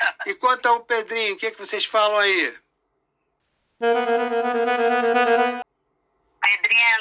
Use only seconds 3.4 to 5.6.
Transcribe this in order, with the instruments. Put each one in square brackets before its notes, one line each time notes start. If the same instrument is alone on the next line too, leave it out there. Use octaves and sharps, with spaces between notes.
[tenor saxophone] A#3
B3
A#3
B3
A#3
B3
A#3
B3
A#3
B3
A#3
B3
A#3
B3